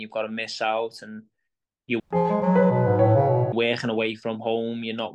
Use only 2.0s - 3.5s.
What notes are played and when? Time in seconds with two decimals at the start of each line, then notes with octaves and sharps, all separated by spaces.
2.12 F3 G#4
2.30 G#3
2.41 F#3
2.55 B4
2.70 B2
2.87 G#2
2.99 A2 C#5
3.15 C#3
3.29 B2